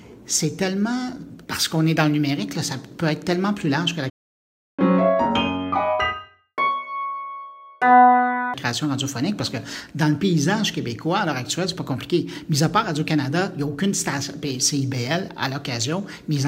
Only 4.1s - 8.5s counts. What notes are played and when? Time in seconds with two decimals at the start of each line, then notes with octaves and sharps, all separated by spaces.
4.79 F#3 C4 C#4
4.98 C#5 E5 F5
5.19 F#1 A#5
5.35 F#2 D#7 F7 G7
5.72 D#5 F#5 G#5 B5 D6
5.99 D#6 G6 B6 F7
6.58 C#6
7.82 B3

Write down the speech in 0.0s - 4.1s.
c'est tellement parce qu'on est dans le numérique, là, ça peut être tellement plus large que la